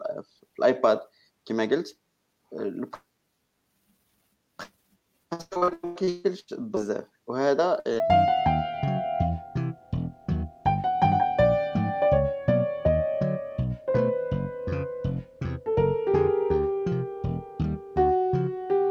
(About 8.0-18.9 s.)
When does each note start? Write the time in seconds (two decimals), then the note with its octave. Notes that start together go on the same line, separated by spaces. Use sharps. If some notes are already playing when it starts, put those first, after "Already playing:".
Already playing: E5
8.10 F#2 F5
8.12 D#3
8.28 F#5
8.46 D#2 G5
8.83 C#3 F#3
9.20 E2
9.55 C3 E3
9.93 E1
10.28 D#2 D#3 F#3
10.65 G1 G5
10.84 F#5
11.02 G2 D#3 F#3 G5
11.12 F#5
11.20 G5
11.38 A#1 D5
11.75 G#2 F3 A3
12.02 D5
12.11 C#2 C#5
12.48 B2 F#3 A#3 D5
12.85 D#2 D#5
13.21 D3 F#3
13.58 B1
13.88 C5
13.94 B2 F#3 A3 B4
14.31 F#1
14.67 F2 C#3
15.04 F1
15.41 E2 C3
15.66 A4
15.77 F#1 A#4
16.07 G4
16.14 F2 D3 G#4
16.50 D2 G4
16.86 F3
16.91 C3
17.24 E1
17.59 D#2 D#3 G3
17.96 D2 F#4
18.33 C#3 F3
18.70 G4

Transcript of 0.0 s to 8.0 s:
في ال iPad كما قلت بزاف. وهذا